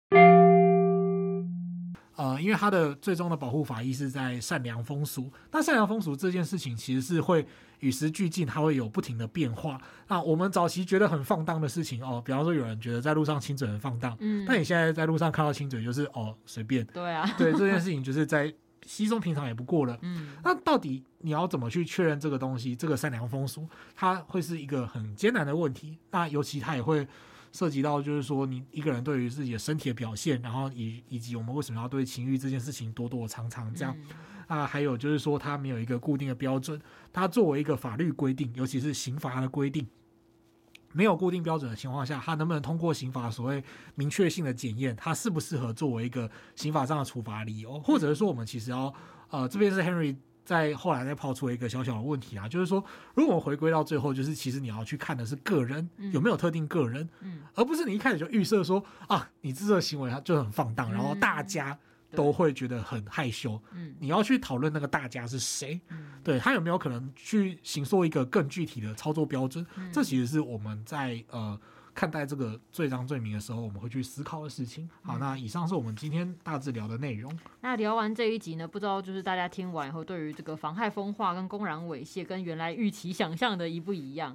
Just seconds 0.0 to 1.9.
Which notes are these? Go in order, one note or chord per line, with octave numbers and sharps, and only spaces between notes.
F3 G4 F5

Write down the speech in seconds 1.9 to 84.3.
呃，因为它的最终的保护法益是在善良风俗。那善良风俗这件事情其实是会与时俱进，它会有不停的变化。那我们早期觉得很放荡的事情哦，比方说有人觉得在路上亲嘴很放荡，嗯，但你现在在路上看到亲嘴就是哦随便，对啊，对这件事情就是在。稀松平常也不过了。嗯，那到底你要怎么去确认这个东西？这个善良风俗，它会是一个很艰难的问题。那尤其它也会涉及到，就是说你一个人对于自己的身体的表现，然后以以及我们为什么要对情欲这件事情躲躲藏藏这样。啊，还有就是说，它没有一个固定的标准。它作为一个法律规定，尤其是刑罚的规定。没有固定标准的情况下，他能不能通过刑法所谓明确性的检验，它适不适合作为一个刑法上的处罚理由？或者是说，我们其实要 呃，这边是 Henry 在后来再抛出了一个小小的问题啊，就是说，如果我们回归到最后，就是其实你要去看的是个人有没有特定个人，嗯，而不是你一开始就预设说啊，你这个行为它就很放荡，然后大家。都会觉得很害羞。嗯，你要去讨论那个大家是谁？嗯，对，他有没有可能去形塑一个更具体的操作标准？嗯，这其实是我们在呃。看待这个罪章罪名的时候，我们会去思考的事情。好，那以上是我们今天大致聊的内容。那聊完这一集呢，不知道就是大家听完以后，对于这个妨害风化跟公然猥亵，跟原来预期想象的一不一样？